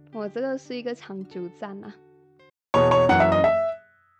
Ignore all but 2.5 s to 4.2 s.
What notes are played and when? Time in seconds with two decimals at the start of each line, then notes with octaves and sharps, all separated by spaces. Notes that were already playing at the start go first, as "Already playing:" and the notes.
2.74 E2 B2 C#5
2.91 C#5
3.09 F#2 E3 F#5
3.20 E5
3.32 D#5
3.44 E5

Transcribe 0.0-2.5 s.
我这个是一个长久战啊。